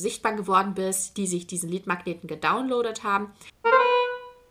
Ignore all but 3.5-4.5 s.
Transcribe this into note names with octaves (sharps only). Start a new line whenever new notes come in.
A#4
C5
B4